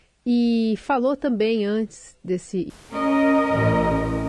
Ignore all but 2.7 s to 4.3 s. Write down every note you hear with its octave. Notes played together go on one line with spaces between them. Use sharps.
C#4 A#4 D#5
A1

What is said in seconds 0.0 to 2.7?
e falou também antes desse